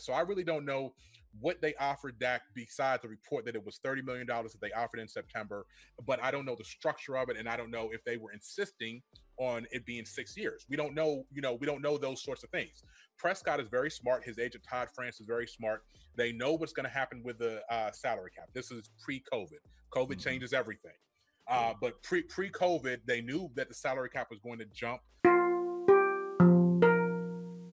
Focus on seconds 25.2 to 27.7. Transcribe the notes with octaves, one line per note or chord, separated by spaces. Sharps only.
F4
G4
F3
A#4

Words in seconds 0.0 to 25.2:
So I really don't know what they offered Dak besides the report that it was $30 million that they offered in September. But I don't know the structure of it, and I don't know if they were insisting on it being six years. We don't know, you know, we don't know those sorts of things. Prescott is very smart. His agent Todd France is very smart. They know what's going to happen with the uh, salary cap. This is pre-COVID. COVID mm-hmm. changes everything. Uh, but pre pre COVID, they knew that the salary cap was going to jump.